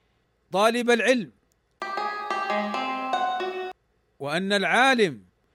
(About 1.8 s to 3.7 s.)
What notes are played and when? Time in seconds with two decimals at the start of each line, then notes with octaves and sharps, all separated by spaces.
1.82 G4
1.97 G#4
2.30 G4
2.50 G#3
2.74 C4
3.13 F#5
3.40 F#4